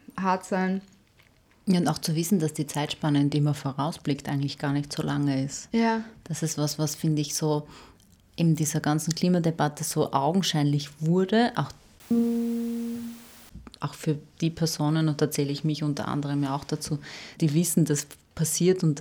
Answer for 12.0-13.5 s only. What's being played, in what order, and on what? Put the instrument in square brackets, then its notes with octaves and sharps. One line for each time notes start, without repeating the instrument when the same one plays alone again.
[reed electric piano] A#3